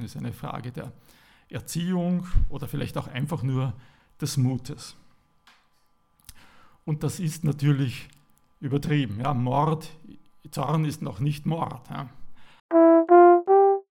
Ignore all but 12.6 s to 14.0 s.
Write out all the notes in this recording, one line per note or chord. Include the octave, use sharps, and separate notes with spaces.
E4
F4
G4